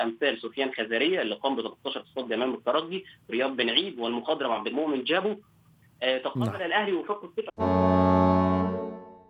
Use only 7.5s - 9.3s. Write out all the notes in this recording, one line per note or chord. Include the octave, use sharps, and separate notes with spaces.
F#2 A3